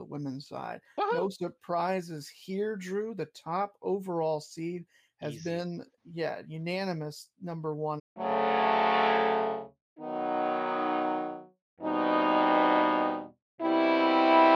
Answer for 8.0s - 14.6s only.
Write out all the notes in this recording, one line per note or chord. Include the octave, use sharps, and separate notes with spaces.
D2 C#3 F#3 A3
D#3 F#3 B3 D#4
E2 B2 G3 C4 D#4
B2 G3 C4 E4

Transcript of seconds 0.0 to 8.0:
women's side? No surprises here, Drew. The top overall seed has Easy. been, yeah, unanimous number one